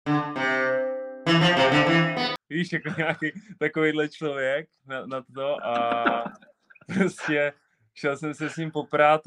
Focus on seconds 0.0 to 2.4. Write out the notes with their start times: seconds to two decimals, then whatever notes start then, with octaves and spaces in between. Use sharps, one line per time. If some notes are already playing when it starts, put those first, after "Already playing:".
0.06 D3
0.36 C3
1.26 E3
1.41 F3
1.57 C3
1.72 D3
1.87 E3
2.17 B3